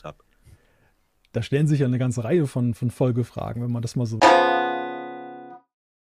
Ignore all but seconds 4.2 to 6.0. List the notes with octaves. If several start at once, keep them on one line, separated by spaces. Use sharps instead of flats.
C#3 F3 B3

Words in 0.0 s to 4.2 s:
habe da stellen sich ja eine ganze Reihe von, von Folgefragen, wenn man das mal so